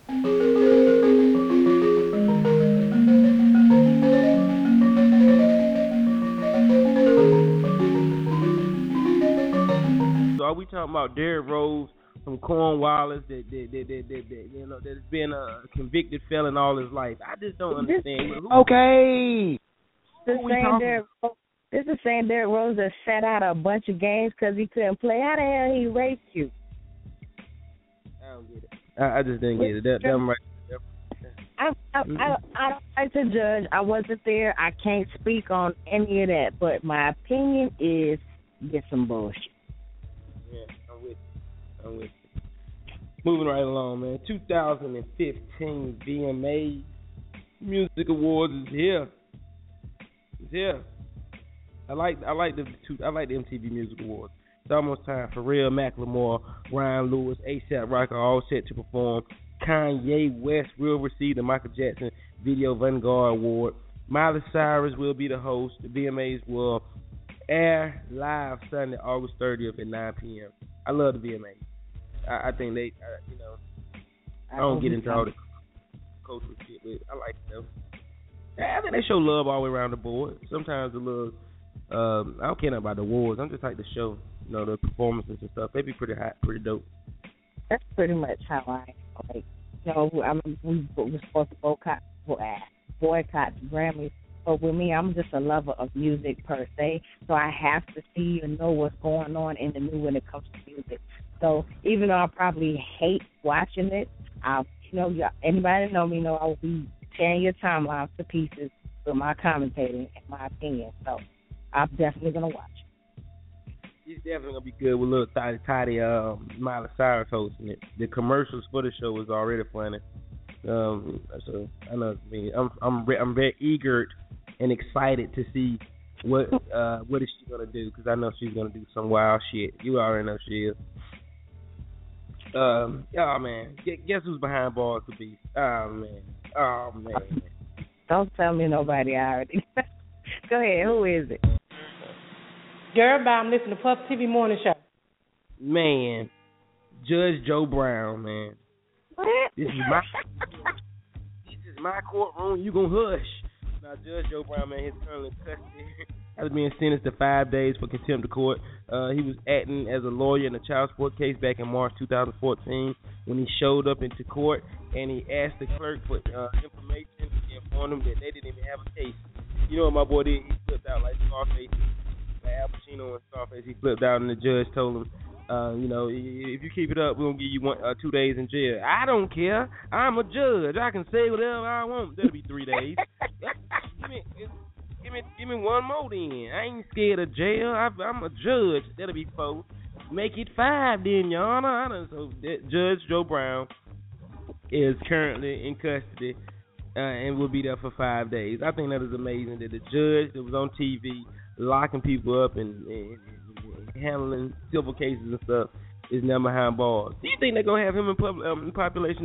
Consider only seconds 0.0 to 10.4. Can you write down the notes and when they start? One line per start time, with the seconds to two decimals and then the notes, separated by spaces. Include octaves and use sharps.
0.09 C4
0.24 F3 G#4
0.40 C4 A#4
0.56 C4 G#4
0.62 C5
0.66 A#4
0.72 C4
0.77 C5
0.87 F3 A#4
1.03 C4 G#4
1.19 C4
1.34 F3
1.50 C4 F4
1.66 F3 F4
1.82 F3 G#4
1.97 F3
2.13 G#3
2.28 D#3
2.45 D#3 A#4
2.60 G#3
2.76 F3
2.92 A#3
3.07 A#3 C5
3.23 F3 C#5
3.39 A#3
3.54 A#3
3.70 D#3 C5
3.86 C#4
4.02 C#4 C5
4.13 C#5
4.18 C#4 D#5
4.33 F#3
4.49 C#4
4.65 A#3
4.81 F3
4.97 A#3 C#5
5.12 A#3 C#5
5.20 C5
5.27 F3 C#5
5.39 D#5
5.43 F3
5.49 D#5
5.59 C#4 D#5
5.75 F3 D#5
5.91 A#3
6.07 F3
6.22 F3
6.38 F3 D#5
6.54 A#3 C#5
6.69 F3 C5
6.85 C#4
6.96 C5
7.01 C#4
7.06 A#4
7.17 D#3 G#4
7.33 D#3
7.48 D#3
7.64 F#3
7.79 C#4 F#4
7.95 D#3
8.11 D#3
8.27 D#3 D#4
8.42 F#3 F4
8.58 F#3
8.74 C4
8.90 C4 D#4
9.05 C#4 F4
9.21 C#4 D#5
9.36 C#4 C#5
9.53 F#3 C#5
9.69 D#3 C#5
9.84 C4
10.00 D#3
10.15 C4